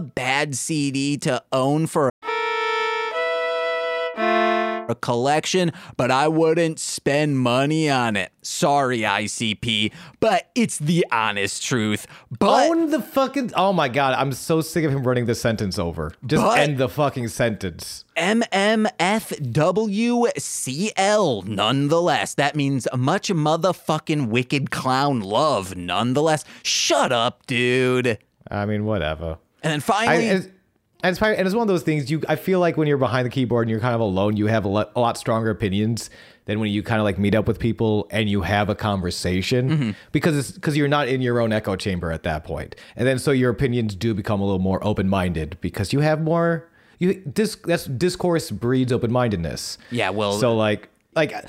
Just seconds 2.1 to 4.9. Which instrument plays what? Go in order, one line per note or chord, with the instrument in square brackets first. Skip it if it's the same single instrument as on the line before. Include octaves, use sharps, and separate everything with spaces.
[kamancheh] A4 A#4
B4 E5
A3 F4